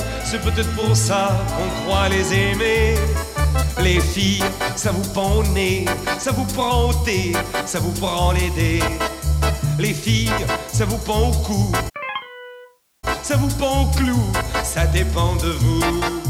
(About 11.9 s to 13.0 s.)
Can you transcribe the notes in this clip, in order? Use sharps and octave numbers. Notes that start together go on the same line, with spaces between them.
D5
C5
G#5
C6
B4